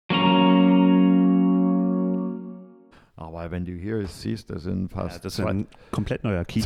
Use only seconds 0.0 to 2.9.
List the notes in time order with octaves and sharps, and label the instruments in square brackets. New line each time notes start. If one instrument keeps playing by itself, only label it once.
[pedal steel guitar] F#3 A#3 C#4 A#5